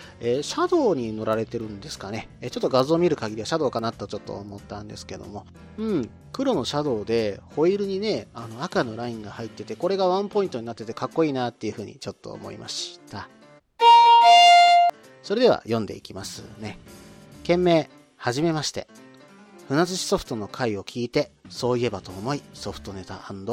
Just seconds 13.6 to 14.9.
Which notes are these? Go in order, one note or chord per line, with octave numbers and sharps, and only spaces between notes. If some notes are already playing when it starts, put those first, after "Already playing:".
A#4
F5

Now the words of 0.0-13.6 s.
えー、シャドウに乗られてるんですかね。えー、ちょっと画像を見る限りはシャドウかなとちょっと思ったんですけども。うん、黒のシャドウでホイールにね、あの赤のラインが入ってて、これがワンポイントになっててかっこいいなっていうふうにちょっと思いました。